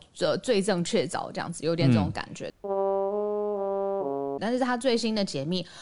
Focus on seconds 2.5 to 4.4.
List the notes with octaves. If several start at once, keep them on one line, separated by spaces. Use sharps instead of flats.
G3
G#3
G3
C#3